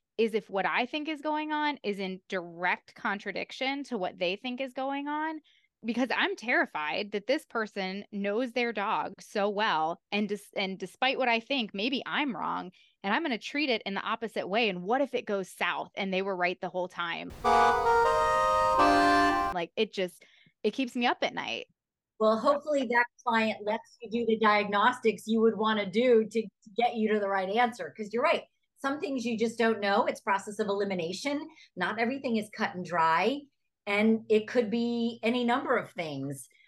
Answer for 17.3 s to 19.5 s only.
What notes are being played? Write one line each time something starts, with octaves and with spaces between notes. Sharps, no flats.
A#3 G#4 B4 F#5 D6
A#4
C5 D#5 A#5
D4 F4 G4 D5 G5 A5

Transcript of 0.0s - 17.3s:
is if what I think is going on is in direct contradiction to what they think is going on because I'm terrified that this person knows their dog so well and dis- and despite what I think maybe I'm wrong and I'm going to treat it in the opposite way and what if it goes south and they were right the whole time?